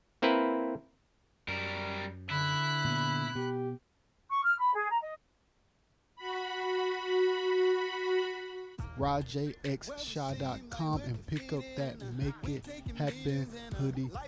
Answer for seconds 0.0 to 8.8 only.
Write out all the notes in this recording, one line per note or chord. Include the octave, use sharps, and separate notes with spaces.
A#3 C4 E4 A#4 B4
F#2 G3 A#4
D3 E4 B5 F#6
A#2 B3
B2 B3 G4
C#6
F6
B5
G#4
A#5
D#5
F#4 B5